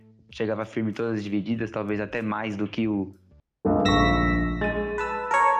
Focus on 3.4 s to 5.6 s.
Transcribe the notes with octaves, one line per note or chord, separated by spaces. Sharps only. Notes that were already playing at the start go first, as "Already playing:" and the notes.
C#2 G2 A3
A#1 C#6 E6 A#6 B6
G#3 A6 D#7
B4 A5 E6
A#4 C#5 A5